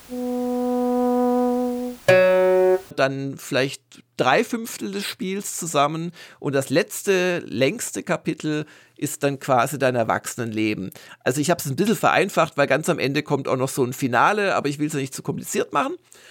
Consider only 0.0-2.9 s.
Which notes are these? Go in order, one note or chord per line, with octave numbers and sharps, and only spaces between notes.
B3
F#3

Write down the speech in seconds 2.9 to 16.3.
dann vielleicht drei Fünftel des Spiels zusammen und das letzte, längste Kapitel ist dann quasi dein Erwachsenenleben. Also ich habe es ein bisschen vereinfacht, weil ganz am Ende kommt auch noch so ein Finale, aber ich will es ja nicht zu kompliziert machen